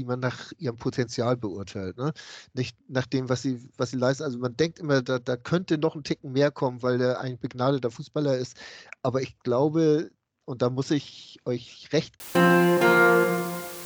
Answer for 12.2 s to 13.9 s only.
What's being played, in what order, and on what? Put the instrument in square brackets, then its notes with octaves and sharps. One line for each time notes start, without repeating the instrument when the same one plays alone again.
[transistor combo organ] F3 [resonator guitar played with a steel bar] C4
[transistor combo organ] F3 [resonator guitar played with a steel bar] A#3